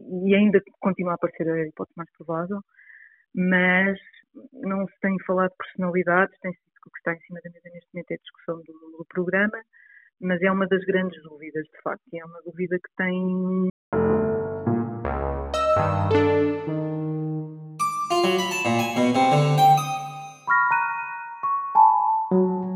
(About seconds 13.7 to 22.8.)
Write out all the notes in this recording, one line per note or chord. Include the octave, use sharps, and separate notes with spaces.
F1
G1
A#2
C#2
D#5 E6
G2 D#3
D4 A4
D#3
D6
F4
F#3
B5
A5
A#2
G#5
B2
C3
D3
G5
D#6
B5 C#6 F6 A#6
A#5 F#6 D#7
C#6
G#5 A5 B5
F#3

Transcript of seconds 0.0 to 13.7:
e ainda continua a parecer a hipótese mais provável, mas não se tem falado de personalidades, tem sido o que está em cima da mesa neste momento é a discussão do, do programa, mas é uma das grandes dúvidas, de facto, e é uma dúvida que tem um